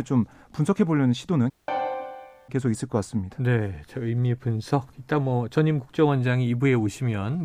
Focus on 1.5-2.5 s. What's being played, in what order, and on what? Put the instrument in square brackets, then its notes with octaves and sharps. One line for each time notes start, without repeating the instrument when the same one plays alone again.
[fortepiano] C5 D5 F#5 G5 A5